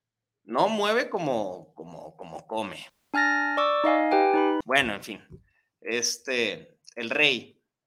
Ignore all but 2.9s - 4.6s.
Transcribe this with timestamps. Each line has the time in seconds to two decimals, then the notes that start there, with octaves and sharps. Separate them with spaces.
3.14 D4 G#5 F6 A6 A#6
3.57 D5 C#6 D6 E6
3.84 D#4 D#5 F5 G#5
4.11 G4 B4 G5 G#5
4.34 D#4 B4 B5